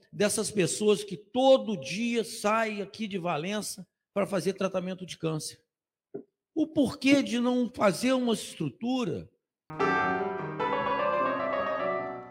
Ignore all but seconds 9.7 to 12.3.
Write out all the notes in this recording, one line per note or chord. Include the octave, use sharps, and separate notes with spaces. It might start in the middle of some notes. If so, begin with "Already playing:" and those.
Already playing: D#3
F#2 G4 A4
F#2
G3
D#3
C#2 A4 B4
B4 C#5
C#2
B4 C#5
F3 C5 D5
C5 D5
C3
C#5 D#5
C2 D5 E5
C#5 D#5
C2
C#5 D#5
F#3 D5 E5
B2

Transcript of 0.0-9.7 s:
dessas pessoas que todo dia saem aqui de Valença para fazer tratamento de câncer. O porquê de não fazer uma estrutura